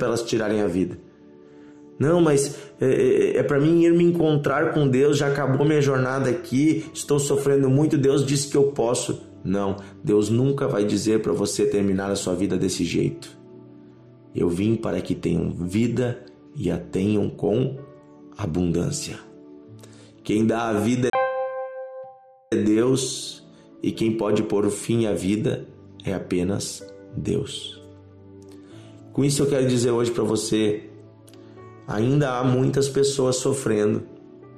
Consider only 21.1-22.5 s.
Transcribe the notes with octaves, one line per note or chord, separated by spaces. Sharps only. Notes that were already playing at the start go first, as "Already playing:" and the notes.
C5 G5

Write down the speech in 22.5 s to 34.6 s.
é Deus e quem pode pôr fim à vida é apenas Deus. Com isso eu quero dizer hoje para você, ainda há muitas pessoas sofrendo